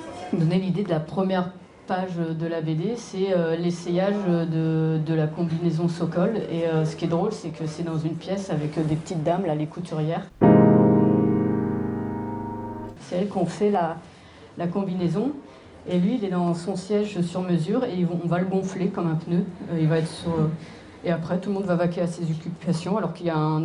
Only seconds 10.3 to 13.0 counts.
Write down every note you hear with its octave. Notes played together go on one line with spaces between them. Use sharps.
G#2 C3 E3 G#3 A#3 D#4